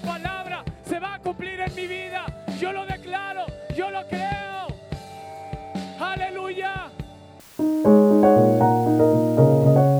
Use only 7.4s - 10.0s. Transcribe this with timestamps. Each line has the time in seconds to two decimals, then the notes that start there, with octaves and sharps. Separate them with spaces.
7.59 D#4
7.85 G#3 C#5
8.11 D#4
8.23 C#5 F#5
8.36 A#2
8.61 A#2 F#5 A#5
8.86 D#4
8.99 A#4 D#5
9.13 A#2
9.37 C#3 A#4 D#5
9.64 C#3 D#5
9.76 C#5 F#5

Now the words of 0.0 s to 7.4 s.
palabra se va a cumplir en mi vida. Yo lo declaro, yo lo creo. Aleluya,